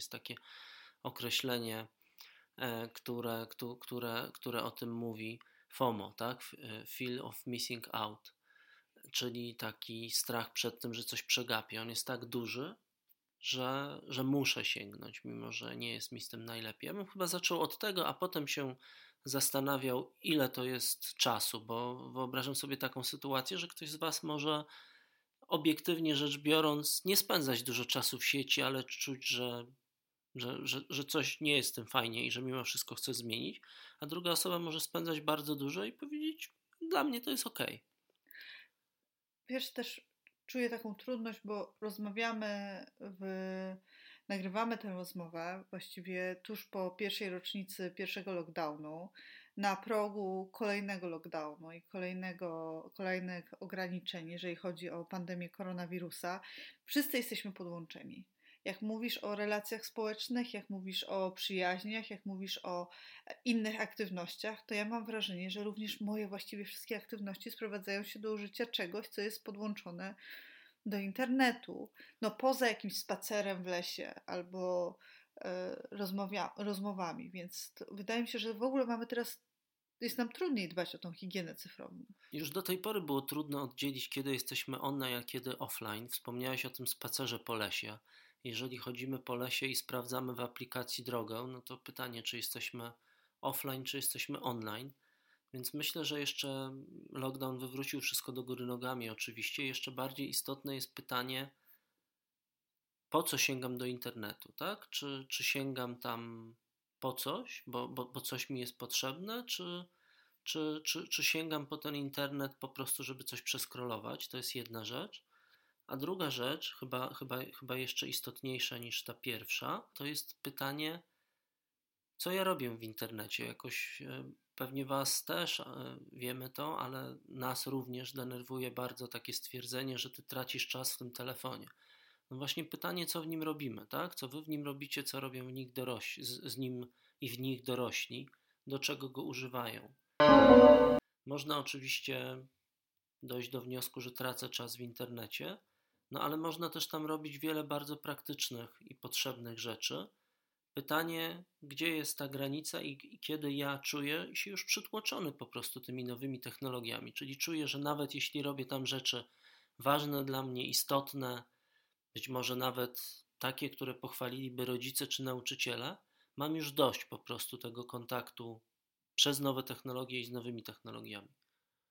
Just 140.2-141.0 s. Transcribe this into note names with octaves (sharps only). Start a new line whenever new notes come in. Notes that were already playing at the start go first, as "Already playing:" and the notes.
Already playing: D3
C#4
C4
B3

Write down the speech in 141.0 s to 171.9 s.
Można oczywiście dojść do wniosku, że tracę czas w internecie, no ale można też tam robić wiele bardzo praktycznych i potrzebnych rzeczy. Pytanie, gdzie jest ta granica i, i kiedy ja czuję się już przytłoczony po prostu tymi nowymi technologiami, czyli czuję, że nawet jeśli robię tam rzeczy ważne dla mnie, istotne, być może nawet takie, które pochwaliliby rodzice czy nauczyciele, mam już dość po prostu tego kontaktu przez nowe technologie i z nowymi technologiami.